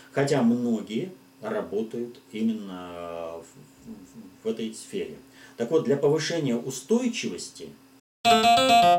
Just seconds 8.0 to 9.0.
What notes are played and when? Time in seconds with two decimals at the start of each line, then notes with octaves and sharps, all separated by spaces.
8.25 A#3
8.30 A3
8.43 A#3
8.57 C4
8.69 A#3
8.82 F3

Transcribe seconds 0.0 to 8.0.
Хотя многие работают именно в, этой сфере. Так вот, для повышения устойчивости